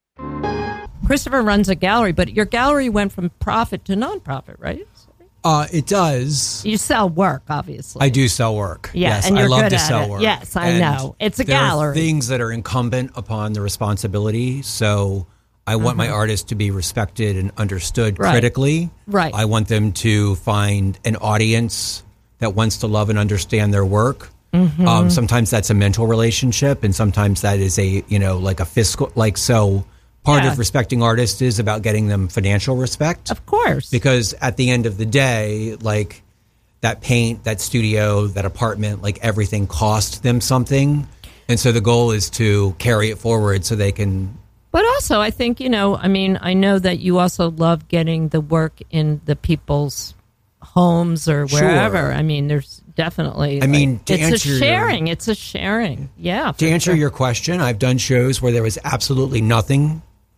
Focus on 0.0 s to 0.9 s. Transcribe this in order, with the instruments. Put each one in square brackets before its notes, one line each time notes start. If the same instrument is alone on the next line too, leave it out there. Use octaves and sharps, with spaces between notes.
[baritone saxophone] D2 [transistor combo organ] C4
[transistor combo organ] G#2 A#3 G5 [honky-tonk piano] G#4 [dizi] G#5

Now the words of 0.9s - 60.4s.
Christopher runs a gallery, but your gallery went from profit to nonprofit, right? Uh, it does. You sell work, obviously. I do sell work. Yeah, yes, and I you're love good to at sell it. work. Yes, I And know. It's a there gallery. Are things that are incumbent upon the responsibility. So I want my artists to be respected and understood Uh-huh. Right. critically. Right. I want them to find an audience that wants to love and understand their work. Mm-hmm. Um, sometimes that's a mental relationship, and sometimes that is a you know like a fiscal like so. Part Yeah. of respecting artists is about getting them financial respect of course. because at the end of the day, like that paint, that studio, that apartment, like everything cost them something. And so the goal is to carry it forward so they can. But also, I think, you know, I mean, I know that you also love getting the work in the people's homes or Sure. wherever. I mean, there's definitely. I mean, like, it's a your- sharing. It's a sharing. Yeah. To answer sure. your question, I've done shows where there was absolutely nothing